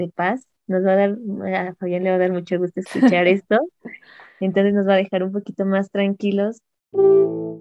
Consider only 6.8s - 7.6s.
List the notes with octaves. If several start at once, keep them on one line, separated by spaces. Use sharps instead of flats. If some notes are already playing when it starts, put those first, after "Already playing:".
A2 E3 A3 G4